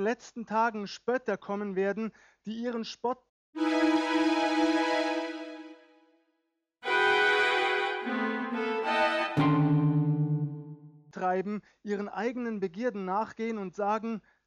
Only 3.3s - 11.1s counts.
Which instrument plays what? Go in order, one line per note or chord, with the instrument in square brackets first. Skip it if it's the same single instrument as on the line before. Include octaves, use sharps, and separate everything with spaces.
[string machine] D#4 E4 B4 G#5
[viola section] E4 F#4 G#4 B4 F#5 G5
A3 B3 C4
A#3 B3 A4
E4 D#5 F#5 G5 A5
[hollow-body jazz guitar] D3 D#3 C#4 F5 G5 C6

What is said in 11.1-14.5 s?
treiben, ihren eigenen Begierden nachgehen und sagen,